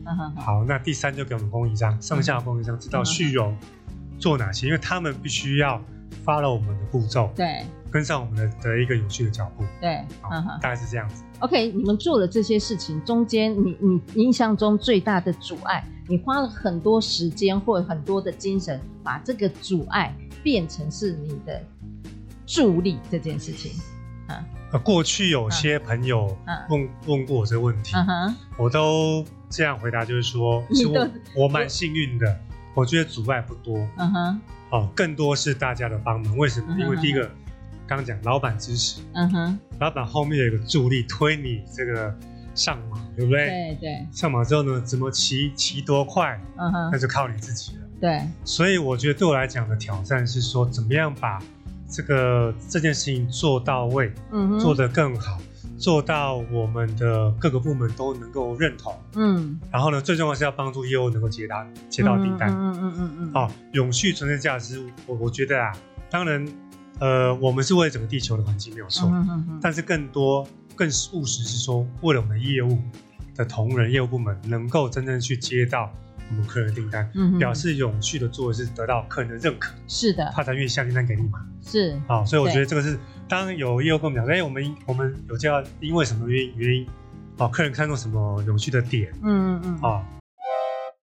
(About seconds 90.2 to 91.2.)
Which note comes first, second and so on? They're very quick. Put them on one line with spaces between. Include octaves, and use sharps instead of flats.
F#5 G5 C5 E5 D#5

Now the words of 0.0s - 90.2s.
好，那第三就给我们供应商，上下供应商，知道续融做哪些，因为他们必须要 follow 我们的步骤，对，跟上我们的的一个有序的脚步，对，大概是这样子。OK，你们做了这些事情，中间你你印象中最大的阻碍，你花了很多时间或很多的精神，把这个阻碍变成是你的 助力这件事情。啊，过去有些朋友问问过我这个问题，我都这样回答，就是说，是我我蛮幸运的，我觉得阻碍不多。嗯哼，哦，更多是大家的帮忙。为什么？因为第一个。刚刚讲老板支持，嗯哼，老板后面有一个助力推你这个上马，对不对？对对。上马之后呢，怎么骑骑多快，嗯哼，那就靠你自己了。对。所以我觉得对我来讲的挑战是说，怎么样把这个这件事情做到位，嗯哼，做得更好，做到我们的各个部门都能够认同，嗯。然后呢，最重要是要帮助业务能够接到接到订单，嗯嗯嗯嗯。好，永续存在价值，我我觉得啊，当然。呃，我们是为了整个地球的环境没有错，但是更多、更务实是说，为了我们的业务的同仁、业务部门能够真正去接到我们客人的订单，嗯、表示永续的做的是得到客人的认可，是的，他才愿意下订单给你嘛。是，好，所以我觉得这个是，对当有业务跟我们讲，哎，我们我们有这样，因为什么原因原因，哦，客人看中什么永续的点，嗯嗯嗯，哦，